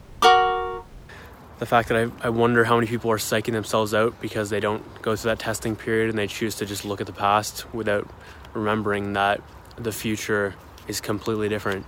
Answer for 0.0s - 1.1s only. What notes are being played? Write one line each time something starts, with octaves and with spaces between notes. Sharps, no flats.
F#4 A#4 D6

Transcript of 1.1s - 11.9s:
the fact that I, I wonder how many people are psyching themselves out because they don't go through that testing period and they choose to just look at the past without remembering that the future is completely different.